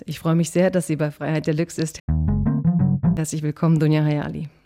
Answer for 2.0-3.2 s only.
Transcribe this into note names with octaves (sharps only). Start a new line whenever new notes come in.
D#2
F#1 G#3
D3 A3 A#3 C4
E3 F3
G2 C#3 F#3
A1 E3 F3 G3